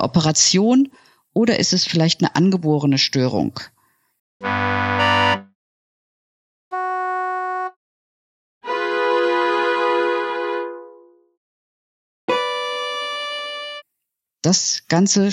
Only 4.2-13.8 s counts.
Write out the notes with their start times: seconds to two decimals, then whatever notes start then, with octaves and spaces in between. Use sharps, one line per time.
4.43 G2 B3
4.99 D5 A#5 B5
6.72 F#4
8.68 F4 G#4 B4
12.29 B4 D5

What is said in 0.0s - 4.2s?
Operation? Oder ist es vielleicht eine angeborene Störung?